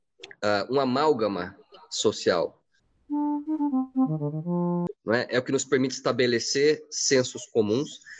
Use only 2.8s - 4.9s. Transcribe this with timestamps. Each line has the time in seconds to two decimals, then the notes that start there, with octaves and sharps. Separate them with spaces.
3.10 D4
3.47 D#4
3.58 D4
3.71 C4
3.95 C4
4.07 D#3
4.19 D3
4.31 D#3
4.44 F3